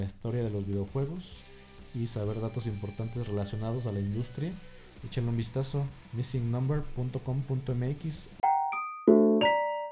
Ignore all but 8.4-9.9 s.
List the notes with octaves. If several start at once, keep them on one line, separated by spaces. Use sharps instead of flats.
F#5 G5 A#5
D#6 D7
A3 D4 F#4 C5
D5 A#5 B6 F7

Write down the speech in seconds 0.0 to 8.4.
historia de los videojuegos y saber datos importantes relacionados a la industria. Échenle un vistazo, missingnumber.com.mx.